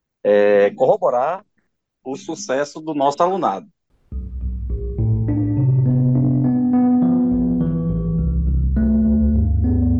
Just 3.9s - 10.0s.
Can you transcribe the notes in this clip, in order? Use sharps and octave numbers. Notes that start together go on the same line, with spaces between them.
B1
B1
A1
A2
D4
C3
B3
D4
B3
B3
F3
A1
E3
A1
C2
C2
A3
D2
G2
B3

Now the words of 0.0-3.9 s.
é, corroborar o sucesso do nosso alunado.